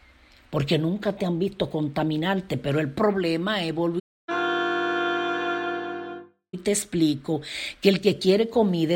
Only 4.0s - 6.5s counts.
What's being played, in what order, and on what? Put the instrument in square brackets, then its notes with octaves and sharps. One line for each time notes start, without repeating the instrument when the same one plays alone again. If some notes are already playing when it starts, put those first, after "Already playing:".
[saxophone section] G2 D#3 B3 F4